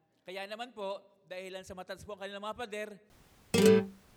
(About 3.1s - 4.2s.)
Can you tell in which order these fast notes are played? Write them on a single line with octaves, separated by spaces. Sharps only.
A#3 G3 A3 A2